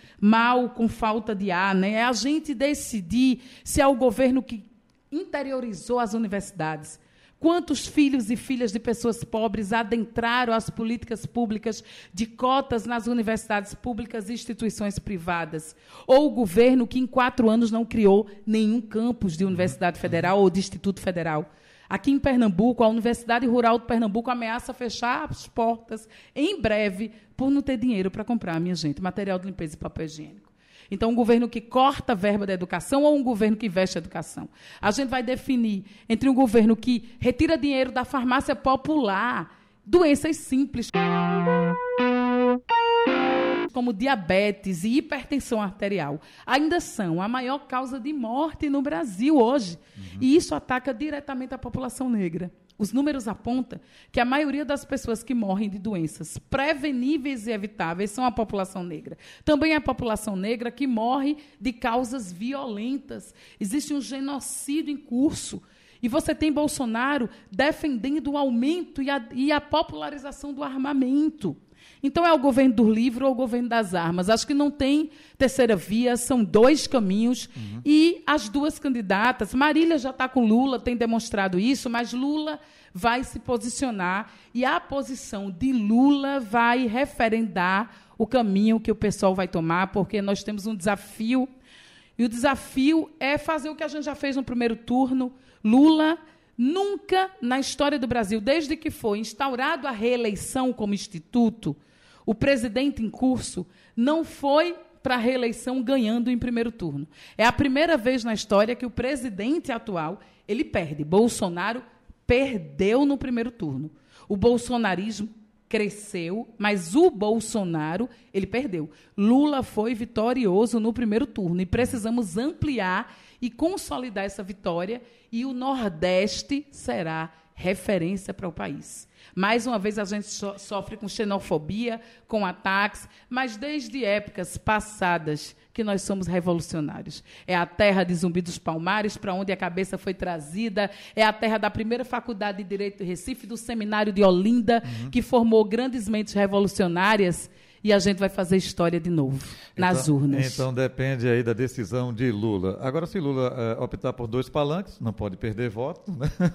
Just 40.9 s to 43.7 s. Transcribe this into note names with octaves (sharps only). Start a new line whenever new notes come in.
F3 G4
B4
B3
A#4 A#5
C4 D4 F4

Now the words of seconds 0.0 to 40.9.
mal com falta de ar. Né? É a gente decidir se é o governo que interiorizou as universidades. Quantos filhos e filhas de pessoas pobres adentraram as políticas públicas de cotas nas universidades públicas e instituições privadas? Ou o governo que em quatro anos não criou nenhum campus de Universidade Federal ou de Instituto Federal? Aqui em Pernambuco, a Universidade Rural de Pernambuco ameaça fechar as portas em breve por não ter dinheiro para comprar, minha gente, material de limpeza e papel higiênico. Então, um governo que corta a verba da educação ou um governo que investe a educação? A gente vai definir entre um governo que retira dinheiro da farmácia popular, doenças simples